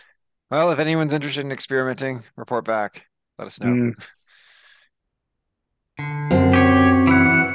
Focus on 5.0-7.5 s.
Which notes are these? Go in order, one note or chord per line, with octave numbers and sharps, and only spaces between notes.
D3
F#2 C4
G4 C#5
E3 F#5